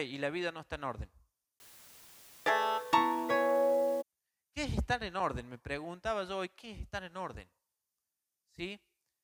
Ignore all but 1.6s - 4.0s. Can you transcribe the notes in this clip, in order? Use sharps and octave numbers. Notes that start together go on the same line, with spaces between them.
A3 G#4 B4 D5
B3 E4 A5 A#5 C#6
B4 C#5 G#5